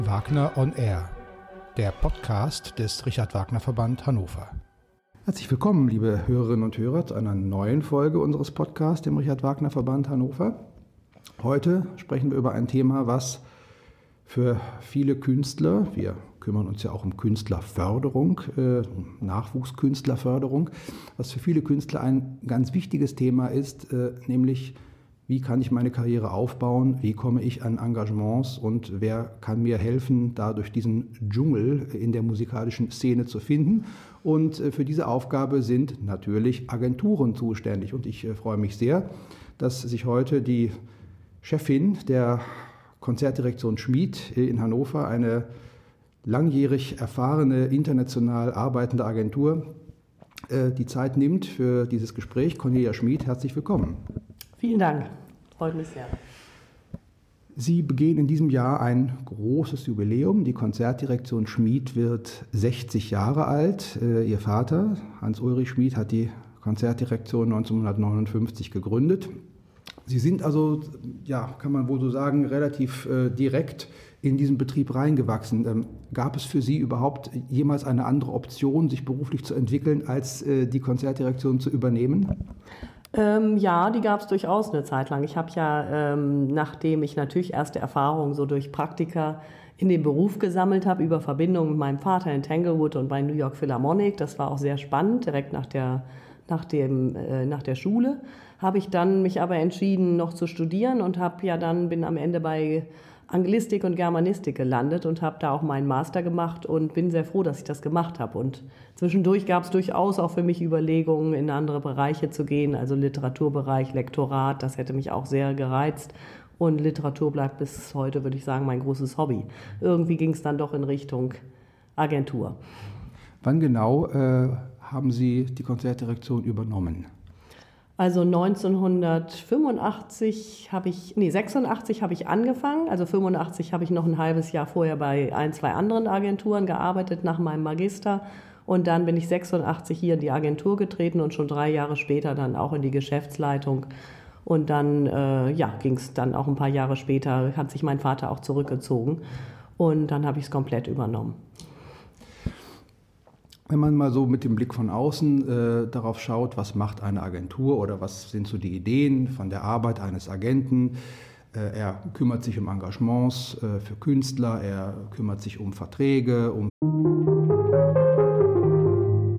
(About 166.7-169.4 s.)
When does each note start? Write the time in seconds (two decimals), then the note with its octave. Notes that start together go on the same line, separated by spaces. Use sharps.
166.82 D#3 D#4
167.05 D#3 F4
167.27 D#3 G4
167.50 G#2 G#4
167.73 D#3 C#5
167.96 D#3 C5
168.18 D#3 G#4
168.40 G#2 G4
168.55 F4
168.63 D#3 G4
168.86 G#2 F4
169.08 G#2